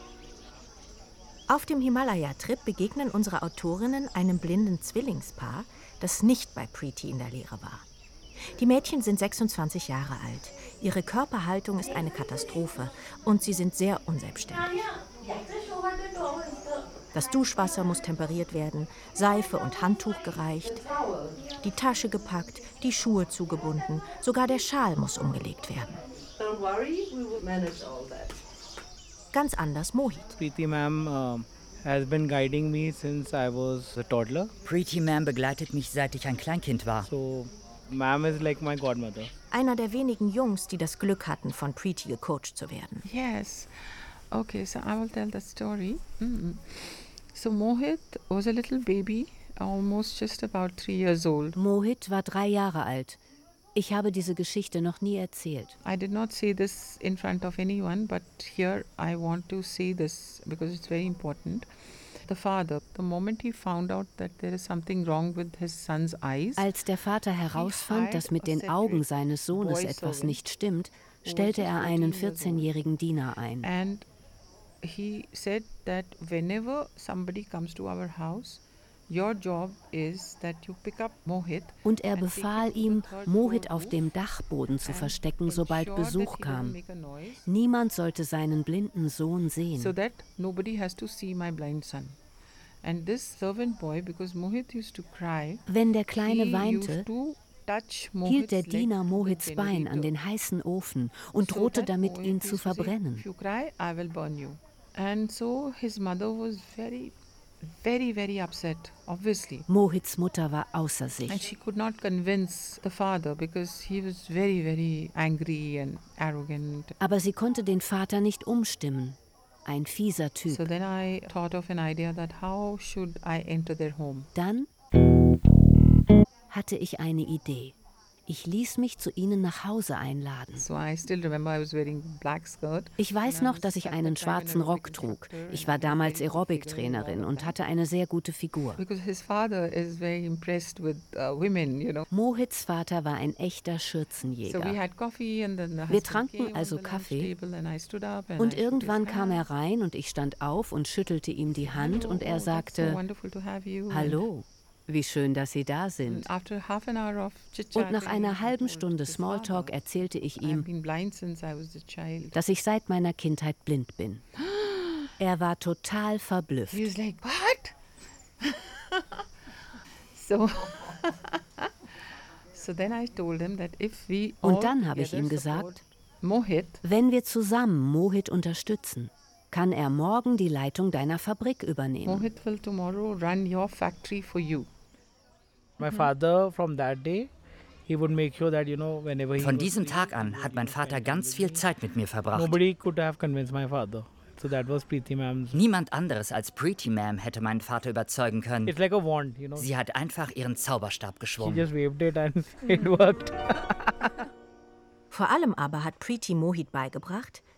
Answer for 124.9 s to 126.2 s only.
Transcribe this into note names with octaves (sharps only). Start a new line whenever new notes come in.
E2 B2
D#1
A#1 G#3